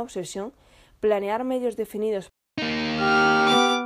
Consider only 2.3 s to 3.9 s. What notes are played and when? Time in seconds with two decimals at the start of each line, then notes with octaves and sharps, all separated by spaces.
2.58 A#3 D#4
3.01 G4 F6
3.47 B3 D6